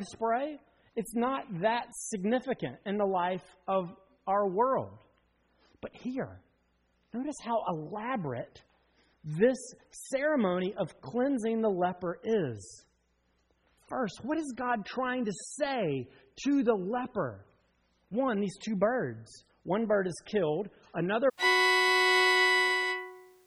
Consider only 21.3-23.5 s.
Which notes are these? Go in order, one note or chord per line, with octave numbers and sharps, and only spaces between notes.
F#4 B5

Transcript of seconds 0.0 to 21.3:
spray. It's not that significant in the life of our world. But here, notice how elaborate this ceremony of cleansing the leper is. First, what is God trying to say to the leper? One, these two birds. One bird is killed, another